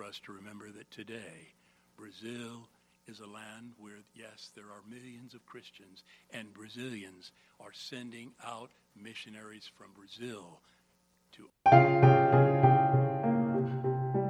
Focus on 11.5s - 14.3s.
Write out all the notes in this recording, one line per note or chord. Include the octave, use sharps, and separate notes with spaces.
G5
C#3 F4 F5
C#3 G4 G5
C#3 G#4 G#5
C#3 G4 G5
C#3
A#3
C3
C3
G3